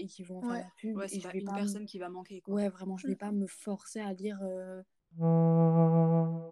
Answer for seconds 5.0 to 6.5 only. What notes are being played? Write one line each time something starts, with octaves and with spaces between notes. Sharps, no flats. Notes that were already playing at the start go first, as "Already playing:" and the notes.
E3